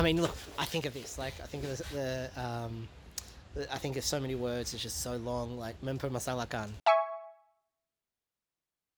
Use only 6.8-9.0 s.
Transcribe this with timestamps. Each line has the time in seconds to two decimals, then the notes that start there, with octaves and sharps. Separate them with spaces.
6.86 E5 G#5 C#6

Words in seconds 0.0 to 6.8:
mean, look. I think of this. Like I think of this, the. Um, the- I think of so many words. It's just so long. Like mempermasalahkan.